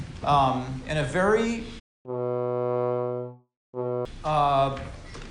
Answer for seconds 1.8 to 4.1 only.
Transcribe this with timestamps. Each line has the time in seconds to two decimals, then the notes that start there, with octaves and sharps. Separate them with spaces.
2.08 B2
3.75 B2